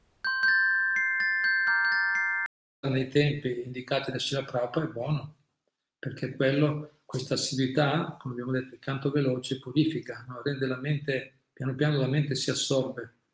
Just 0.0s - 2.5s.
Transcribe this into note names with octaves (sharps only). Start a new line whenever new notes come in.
C6 G6
G6
A6
C7
A6
G6
A#5 D6 F6 G6
G6
A6
C7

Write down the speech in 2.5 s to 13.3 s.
nei tempi indicati da Shila Prabhupada è buono, perché quello, questa assiduità, come abbiamo detto, il canto veloce purifica, no? rende la mente, piano piano la mente si assorbe,